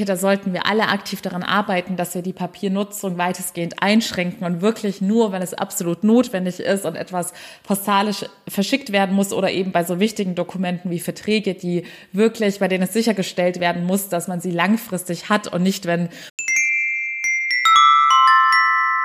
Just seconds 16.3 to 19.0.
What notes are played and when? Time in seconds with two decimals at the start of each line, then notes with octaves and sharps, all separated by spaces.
16.39 E7
16.48 C7
16.56 D7
17.24 C7
17.51 B6
17.65 E6
17.76 D6
18.11 C6
18.27 A6
18.53 B6